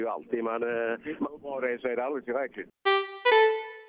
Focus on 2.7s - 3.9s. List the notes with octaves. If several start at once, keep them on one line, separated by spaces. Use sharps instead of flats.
G4
B4
A4